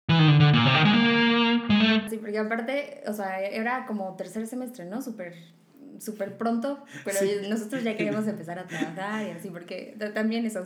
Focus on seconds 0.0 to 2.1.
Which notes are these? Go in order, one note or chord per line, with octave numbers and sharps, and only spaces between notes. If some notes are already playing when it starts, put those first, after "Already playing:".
E3
D#3
D3
D3
A#2
C3
D#3
G#3
A#3
G#3
A3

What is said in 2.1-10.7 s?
sí, porque aparte, o sea, era como tercer semestre, ¿no? Súper súper pronto, pero nosotros ya queríamos empezar a trabajar y así, porque también eso,